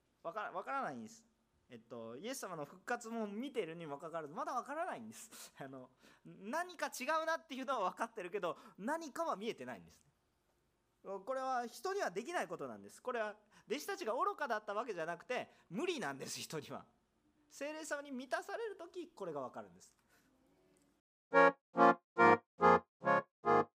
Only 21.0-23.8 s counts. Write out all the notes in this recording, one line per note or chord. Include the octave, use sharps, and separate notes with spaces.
F3 C#4 A#4 C#5
F3 A#3 C#4 F4
G#2 F3 A#3 F4 A#4
F2 F3 A#3 F4 G#4
C#3 F3 G#3 F4 C#5
G#2 D#3 A#3 F4 G#4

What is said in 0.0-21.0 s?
分から分からないんです。えっと、イエス様の復活も見てるにもかかわらずまだ分からないんです。あの何か違うなっていうのは分かってるけど何かは見えてないんですこれは人にはできないことなんです。これは弟子たちが愚かだったわけじゃなくて無理なんです人には。精霊様に満たされる時これが分かるんです。